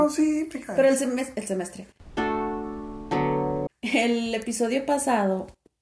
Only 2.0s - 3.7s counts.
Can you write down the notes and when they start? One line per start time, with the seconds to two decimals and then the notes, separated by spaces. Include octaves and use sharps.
2.17 A3 D4 F#4 A4
3.11 D3 F#3 B3